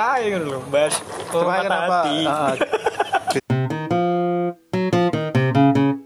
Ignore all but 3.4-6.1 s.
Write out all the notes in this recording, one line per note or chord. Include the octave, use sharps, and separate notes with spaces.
C3
D#3
F3
F#3
F3
D#3
C3
C#3
C#3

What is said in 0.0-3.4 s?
aja gitu loh, bahas Cuma patah kenapa ah, di